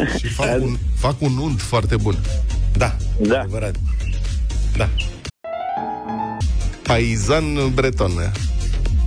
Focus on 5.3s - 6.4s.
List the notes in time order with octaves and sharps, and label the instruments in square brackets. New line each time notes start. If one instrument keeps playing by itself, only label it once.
[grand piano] E5
F5
F#5
G5
B1 G#5
A2 G#5
A5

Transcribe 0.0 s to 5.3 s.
Și fac un, fac un unt foarte bun. Da, Da. adevărat. Da.